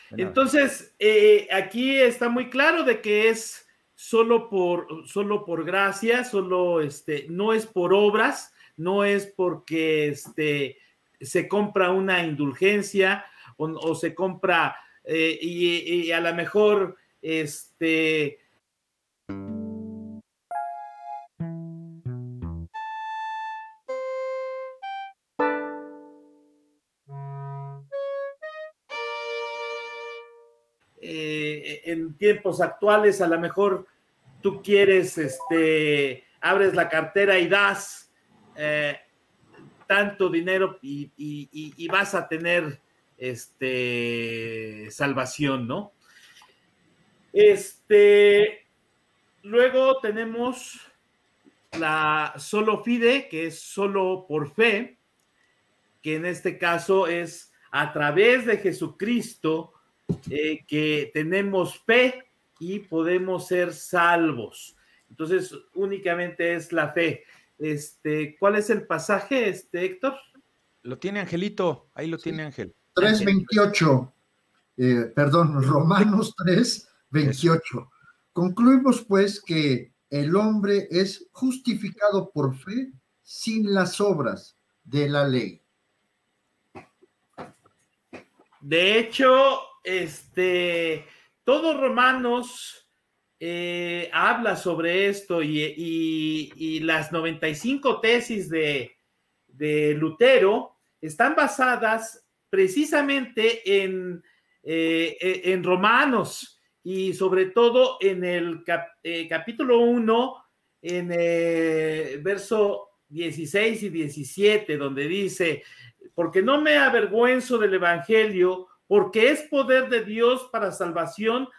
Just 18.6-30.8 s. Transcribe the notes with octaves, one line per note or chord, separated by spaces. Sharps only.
G2 D4
A3
F5 G#5
E3
B2
E2
A5
C5
G5
D4 A4 B4 D5 A5 E6
C#3
C#5
D#5
A#4 D5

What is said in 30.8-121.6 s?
eh, en tiempos actuales, a lo mejor tú quieres, este, abres la cartera y das eh, tanto dinero y, y, vas a tener este, salvación, ¿no? Este, luego tenemos la solo fide, que es solo por fe, que en este caso es a través de Jesucristo eh, que tenemos fe y podemos ser salvos. Entonces, únicamente es la fe. Este, ¿cuál es el pasaje, este, Héctor? Lo tiene Angelito, ahí lo tiene Ángel. 3.28, eh, perdón, Romanos 3, 28. Concluimos pues que el hombre es justificado por fe sin las obras de la ley. De hecho, este, todos Romanos eh, habla sobre esto y, las 95 tesis de, de, Lutero están basadas precisamente en, eh, en Romanos y sobre todo en el eh, capítulo 1, en verso 16 y 17, donde dice, porque no me avergüenzo del Evangelio, porque es poder de Dios para salvación